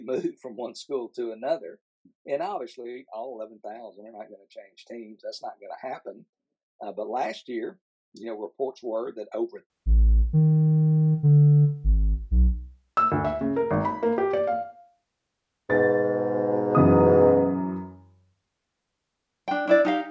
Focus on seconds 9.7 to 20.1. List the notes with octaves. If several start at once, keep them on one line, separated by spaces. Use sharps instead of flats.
A1
D#3
D3
G#1
B1
E6
D2
E5
C#3
A#4
G#1
B5
A#3
G4
D5
F5
G#2 B2 A6
F#2 E3 D#6
D4 G5
D4 E4 D5
D#4 G4 F5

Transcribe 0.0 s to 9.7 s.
move from one school to another. And obviously, all 11,000 are not going to change teams. That's not going to happen. Uh, but last year, you know, reports were that over